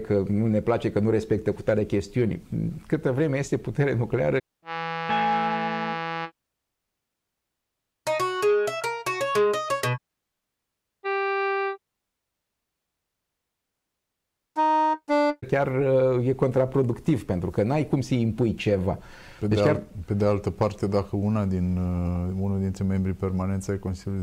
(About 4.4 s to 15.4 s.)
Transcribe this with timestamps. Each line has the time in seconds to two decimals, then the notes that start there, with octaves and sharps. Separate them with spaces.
4.65 E3
5.09 A3 G#5
8.07 D#4
8.20 F#4
8.42 G#3
8.67 E5
8.84 A#4
9.06 F#4
9.21 C#5
9.35 G#3
9.54 D#5
9.70 C#5
9.83 B2
11.05 G4
14.57 D#4
15.09 D4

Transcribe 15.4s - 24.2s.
chiar e contraproductiv, pentru că n-ai cum să impui ceva. Pe, deci de, chiar... pe de altă parte, dacă una din, uh, unul dintre membrii permanenți ai Consiliului